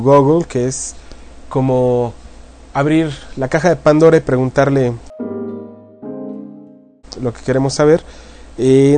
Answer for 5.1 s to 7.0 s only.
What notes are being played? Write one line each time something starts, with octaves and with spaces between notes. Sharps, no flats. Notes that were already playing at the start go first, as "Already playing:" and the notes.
Already playing: D#5
G#2 G3 A#3
D3 G#3 C4